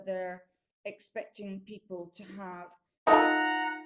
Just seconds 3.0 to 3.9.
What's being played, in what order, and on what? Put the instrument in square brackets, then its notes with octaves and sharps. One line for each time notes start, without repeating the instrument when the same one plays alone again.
[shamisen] D#4 F4 A4 [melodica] F#5 A#5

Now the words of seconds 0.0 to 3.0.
they're expecting people to have